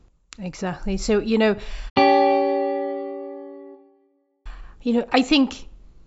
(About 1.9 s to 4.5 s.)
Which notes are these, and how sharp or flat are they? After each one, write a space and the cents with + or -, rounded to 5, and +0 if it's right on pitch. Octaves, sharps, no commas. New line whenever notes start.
C#4 +30 G4 +0